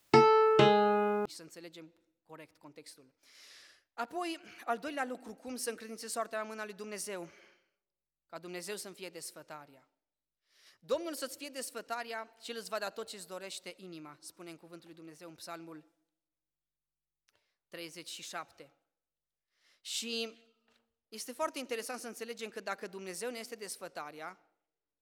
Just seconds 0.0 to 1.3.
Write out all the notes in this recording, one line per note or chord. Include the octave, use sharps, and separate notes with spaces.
A4
G#3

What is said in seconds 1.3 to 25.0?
Și să înțelegem corect contextul. Apoi, al doilea lucru, cum să încredințez soarta mâna lui Dumnezeu? Ca Dumnezeu să-mi fie desfătarea. Domnul să-ți fie desfătarea și El îți va da tot ce îți dorește inima, spune în cuvântul lui Dumnezeu în psalmul 37. Și este foarte interesant să înțelegem că dacă Dumnezeu ne este desfătarea,